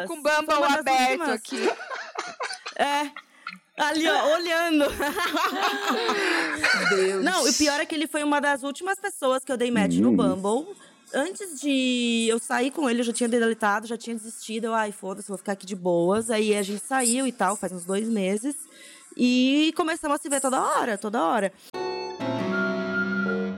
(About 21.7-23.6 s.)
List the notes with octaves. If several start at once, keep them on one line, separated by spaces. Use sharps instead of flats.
C#2 F#4 A5
A#2 A3 C4 C#4 E4 A5
C2 F#3 G3 D4
F6
F#2